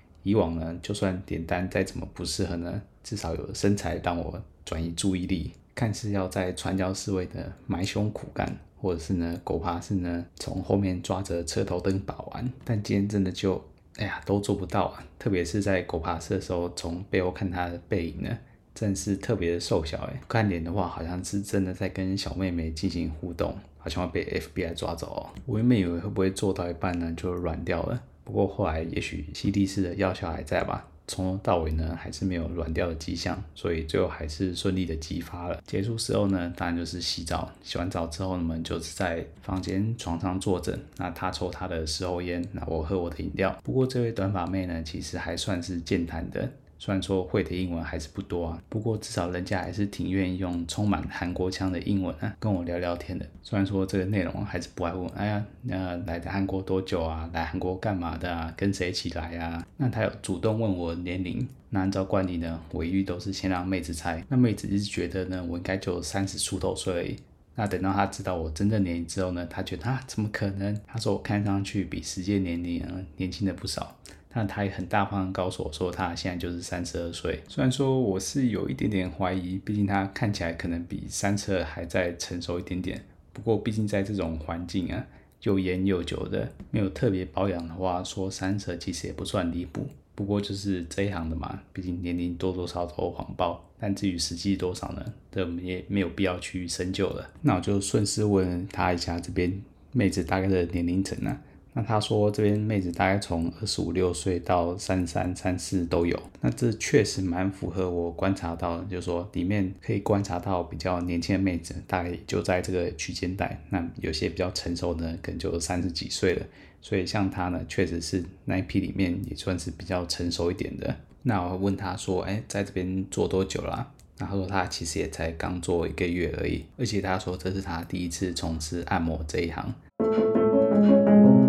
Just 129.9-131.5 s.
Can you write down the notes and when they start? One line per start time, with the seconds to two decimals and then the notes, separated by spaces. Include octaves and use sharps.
130.00 A3
130.18 A3
130.35 A3
130.53 C#4
130.71 G#3
130.88 C#4
131.07 G#3
131.24 C3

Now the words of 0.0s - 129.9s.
以往呢，就算点单再怎么不适合呢，至少有身材让我转移注意力。看似要在传教士位的埋胸苦干，或者是呢狗爬式呢从后面抓着车头灯把玩，但今天真的就哎呀都做不到啊！特别是在狗爬式的时候，从背后看他的背影呢，真是特别的瘦小哎。看脸的话，好像是真的在跟小妹妹进行互动。好像要被 FBI 抓走哦，我原本以为会不会做到一半呢就软掉了，不过后来也许西地式的药效还在吧，从头到尾呢还是没有软掉的迹象，所以最后还是顺利的激发了。结束时候呢，当然就是洗澡，洗完澡之后呢，我们就是在房间床上坐着，那他抽他的事后烟，那我喝我的饮料。不过这位短发妹呢，其实还算是健谈的。虽然说会的英文还是不多啊，不过至少人家还是挺愿意用充满韩国腔的英文啊跟我聊聊天的。虽然说这个内容还是不爱问，哎呀，那来的韩国多久啊？来韩国干嘛的啊？跟谁一起来啊？那他有主动问我年龄，那按照惯例呢，我一律都是先让妹子猜。那妹子一直觉得呢，我应该就三十出头岁而已。那等到他知道我真正年龄之后呢，他觉得啊，怎么可能？他说我看上去比实际年龄啊年轻了不少。那他也很大方告诉我说，他现在就是三十二岁。虽然说我是有一点点怀疑，毕竟他看起来可能比三十二还再成熟一点点。不过毕竟在这种环境啊，又烟又酒的，没有特别保养的话，说三十二其实也不算离谱。不过就是这一行的嘛，毕竟年龄多多少少都谎报。但至于实际多少呢？这我们也没有必要去深究了。那我就顺势问他一下，这边妹子大概的年龄层呢？那他说这边妹子大概从二十五六岁到三三三四都有，那这确实蛮符合我观察到的，就是说里面可以观察到比较年轻的妹子，大概就在这个区间带。那有些比较成熟的，可能就三十几岁了。所以像他呢，确实是那一批里面也算是比较成熟一点的。那我问他说，哎，在这边做多久了啊？那他说他其实也才刚做一个月而已，而且他说这是他第一次从事按摩这一行。